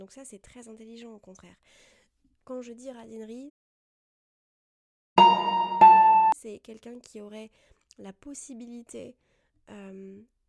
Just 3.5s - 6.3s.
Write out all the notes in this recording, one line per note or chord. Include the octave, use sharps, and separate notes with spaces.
A#5
A5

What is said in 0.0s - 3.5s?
Donc ça, c'est très intelligent au contraire. Quand je dis radinerie,